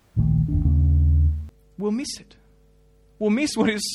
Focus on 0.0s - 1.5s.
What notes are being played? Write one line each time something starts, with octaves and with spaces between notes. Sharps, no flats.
D1 A#1 D#3 A3
F#1 D#2 D4
D#2 C#3 A3 C#4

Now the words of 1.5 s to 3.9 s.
we'll miss it will miss what is